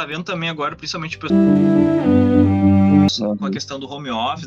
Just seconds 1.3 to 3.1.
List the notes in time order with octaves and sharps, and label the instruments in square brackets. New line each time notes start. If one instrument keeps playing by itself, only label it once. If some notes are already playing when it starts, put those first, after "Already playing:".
Already playing: [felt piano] G3 [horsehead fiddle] E4
[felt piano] D3
[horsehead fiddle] E4
[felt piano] D4
[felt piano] G2 [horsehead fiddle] B3
[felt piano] G2
[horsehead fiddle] G3
[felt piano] G2
D3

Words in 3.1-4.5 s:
uhum. com a questão do home office,